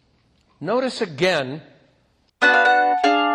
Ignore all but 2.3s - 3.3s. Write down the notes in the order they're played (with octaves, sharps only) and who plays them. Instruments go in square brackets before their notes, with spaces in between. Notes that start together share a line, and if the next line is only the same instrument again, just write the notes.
[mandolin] B3 D4 F#4 F#5
F5
F#5
D4 G#4 F5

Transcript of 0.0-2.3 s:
Notice again